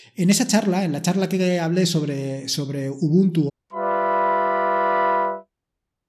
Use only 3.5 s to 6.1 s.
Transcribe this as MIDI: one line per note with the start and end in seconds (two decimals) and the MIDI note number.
3.73 5.37 55
3.73 5.37 65
3.73 5.37 71
3.73 5.37 74
3.73 5.37 76
3.73 5.37 83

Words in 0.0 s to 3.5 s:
En esa charla, en la charla que hablé sobre, sobre Ubuntu